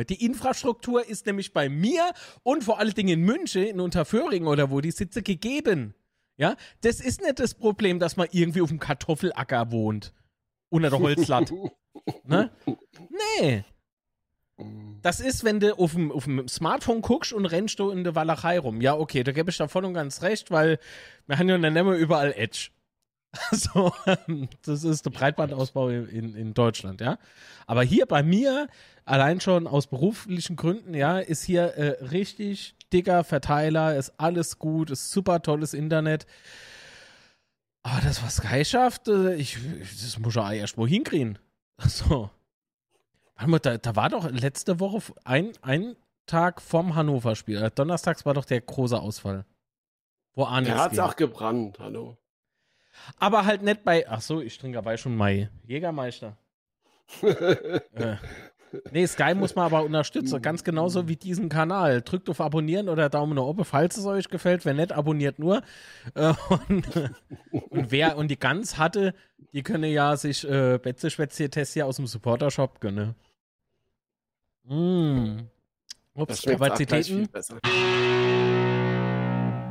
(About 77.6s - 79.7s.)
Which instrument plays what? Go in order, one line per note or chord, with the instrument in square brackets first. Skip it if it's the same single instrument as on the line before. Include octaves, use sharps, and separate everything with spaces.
[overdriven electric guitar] B1 F#3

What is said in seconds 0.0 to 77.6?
Die Infrastruktur ist nämlich bei mir und vor allen Dingen in München, in Unterföhring oder wo die sitze, gegeben. Ja, das ist nicht das Problem, dass man irgendwie auf dem Kartoffelacker wohnt. Unter der Holzlatte. ne? Nee. Das ist, wenn du auf dem, auf dem Smartphone guckst und rennst du in der Walachei rum. Ja, okay, da gebe ich da voll und ganz recht, weil wir haben ja dann immer überall Edge. So, ähm, das ist der Breitbandausbau in, in Deutschland, ja. Aber hier bei mir, allein schon aus beruflichen Gründen, ja, ist hier äh, richtig dicker Verteiler, ist alles gut, ist super tolles Internet. Aber das, was Sky schafft, äh, ich, das muss ja erst mal hinkriegen. So. Warte mal, da, da war doch letzte Woche ein, ein Tag vom Hannover-Spiel. Donnerstags war doch der große Ausfall. Wo Arne Der hat's auch gebrannt, hallo. Aber halt nicht bei. Ach so, ich trinke dabei schon Mai. Jägermeister. äh. Nee, Sky muss man aber unterstützen. Ganz genauso wie diesen Kanal. Drückt auf Abonnieren oder Daumen nach oben, falls es euch gefällt. Wenn nicht, abonniert nur. Äh, und, und, wer und die Gans hatte, die können ja sich äh, Betze Schwätze Test hier aus dem Supporter-Shop gönnen. Mm. Ups, Kapazitäten